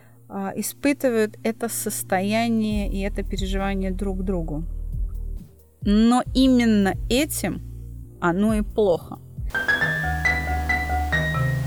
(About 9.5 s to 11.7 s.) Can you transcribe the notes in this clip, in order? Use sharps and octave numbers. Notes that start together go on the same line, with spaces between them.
G6
G#6
D#3 A6
D2
D2 B6
D2
D2 B6
D2
D#3 A#6
C3